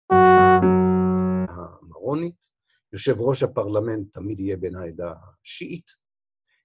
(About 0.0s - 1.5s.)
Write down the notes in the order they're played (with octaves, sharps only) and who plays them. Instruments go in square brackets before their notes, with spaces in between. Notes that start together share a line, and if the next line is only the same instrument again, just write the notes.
[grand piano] F#2 [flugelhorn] F#4
[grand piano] F#2
F#3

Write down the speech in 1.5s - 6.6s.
המרונית, יושב ראש הפרלמנט תמיד יהיה בן העדה השיעית,